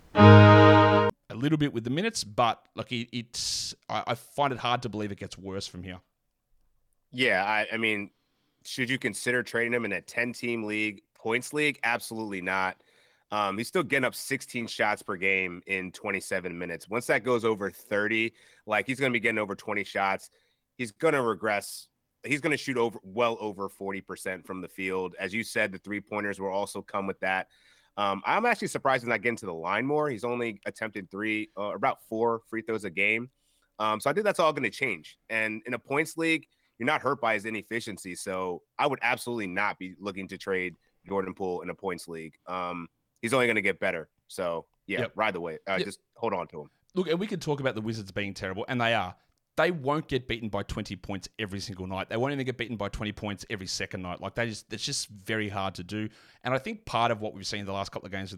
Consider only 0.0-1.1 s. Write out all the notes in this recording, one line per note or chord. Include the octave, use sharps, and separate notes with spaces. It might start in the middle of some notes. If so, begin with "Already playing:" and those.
G#2 G#3 D#4 A#4